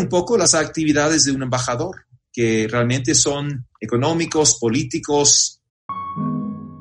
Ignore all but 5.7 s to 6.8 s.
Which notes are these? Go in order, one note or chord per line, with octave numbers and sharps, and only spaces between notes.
F#2 C#6
D#3 G#3 B3
F#2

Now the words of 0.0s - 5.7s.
un poco las actividades de un embajador, que realmente son económicos, políticos,